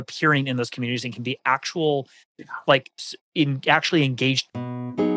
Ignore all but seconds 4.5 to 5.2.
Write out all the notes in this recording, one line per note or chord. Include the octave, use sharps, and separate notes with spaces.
B2
F#3 B3 D#4 G#4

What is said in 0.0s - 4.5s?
appearing in those communities and can be actual, like in actually engaged